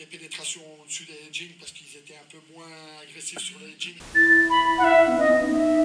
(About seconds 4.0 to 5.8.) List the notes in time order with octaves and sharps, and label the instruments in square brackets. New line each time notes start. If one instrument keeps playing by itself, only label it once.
[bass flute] E4 [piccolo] A6
[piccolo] B5
F#5
[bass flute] E4 [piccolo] E5
[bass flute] E4
B3
[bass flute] C#4 [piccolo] D#5
[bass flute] B3
D#4
[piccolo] E5